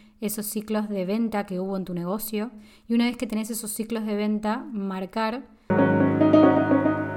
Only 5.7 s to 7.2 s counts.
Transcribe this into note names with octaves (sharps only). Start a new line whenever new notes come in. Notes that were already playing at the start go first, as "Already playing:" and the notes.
Already playing: G#2 D#3 F#3
C#4
C#4
D#4
D#4
C#4 F#4
D#4
C#4
D#4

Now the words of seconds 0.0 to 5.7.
esos ciclos de venta que hubo en tu negocio y una vez que tenés esos ciclos de venta, marcar